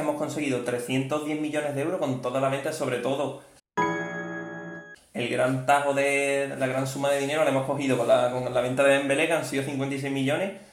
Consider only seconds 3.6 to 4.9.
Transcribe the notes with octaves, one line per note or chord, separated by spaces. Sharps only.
A#1 E3 G#4 B5 G#6 C#7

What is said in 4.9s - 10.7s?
el gran tajo de la gran suma de dinero la hemos cogido con la, con la venta de Dembélé, que han sido 56 millones,